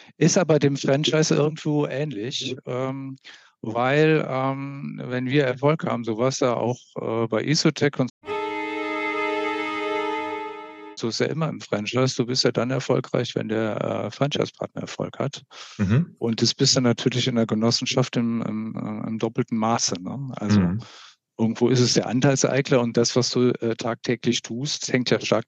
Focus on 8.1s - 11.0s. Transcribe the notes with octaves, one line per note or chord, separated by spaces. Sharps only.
D#4 G#4 A4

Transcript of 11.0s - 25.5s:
so ist ja immer im Franchise, du bist ja dann erfolgreich, wenn der äh, Franchise-Partner Erfolg hat. Mhm. Und das bist du natürlich in der Genossenschaft im, im, äh, im doppelten Maße. Ne? Also mhm. irgendwo ist es der Anteilseigler und das, was du äh, tagtäglich tust, hängt ja stark